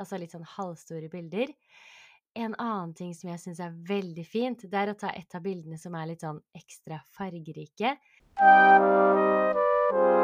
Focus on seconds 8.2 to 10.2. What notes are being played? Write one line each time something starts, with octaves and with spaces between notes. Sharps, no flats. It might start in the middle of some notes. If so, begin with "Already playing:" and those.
G3 C4 D#4 G4 D#5 G5
D5 F5
C5 D#5
B4 D5
G3 C4 F4 G#4 C5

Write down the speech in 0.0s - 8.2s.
altså litt sånn halvstore bilder. En annen ting som jeg syns er veldig fint, det er å ta et av bildene som er litt sånn ekstra fargerike,